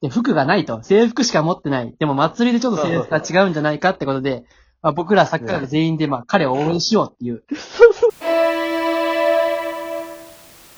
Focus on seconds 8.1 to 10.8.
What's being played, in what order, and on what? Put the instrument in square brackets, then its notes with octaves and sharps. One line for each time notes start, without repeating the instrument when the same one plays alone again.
[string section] E4 D5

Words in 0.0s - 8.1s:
で、服がないと。制服しか持ってない。でも祭りでちょっと制服が違うんじゃないかってことで、まあ、僕らサッカー部全員で、まあ、彼を応援しようっていう。